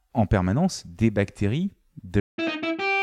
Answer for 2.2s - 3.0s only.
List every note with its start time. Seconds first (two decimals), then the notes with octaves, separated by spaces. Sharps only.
2.39 E4
2.48 D#4
2.63 E4
2.79 G4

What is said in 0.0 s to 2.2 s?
en permanence des bactéries de